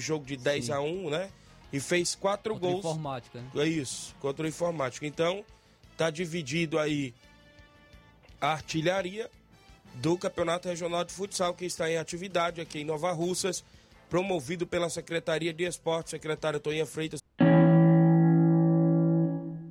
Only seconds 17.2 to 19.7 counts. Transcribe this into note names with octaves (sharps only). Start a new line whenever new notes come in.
E3 C#4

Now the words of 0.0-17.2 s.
jogo de 10 Sim. a 1 né? E fez quatro Contra gols. Informática, né? É isso, contra o informático. Então, tá dividido aí a artilharia do Campeonato Regional de Futsal, que está em atividade aqui em Nova Russas, promovido pela Secretaria de Esporte, secretário Toninha Freitas,